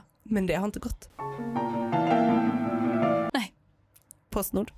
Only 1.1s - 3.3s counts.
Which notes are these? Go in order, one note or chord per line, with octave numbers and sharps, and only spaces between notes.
C#3 A5 C#6
A#3
A#2 G5 A#5
A#2
E3 F5 A5
F5
A#3 E5 G5
A2
A2
A#2
A#2
E5
E3 D5 F5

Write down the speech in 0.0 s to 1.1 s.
men det har inte gått.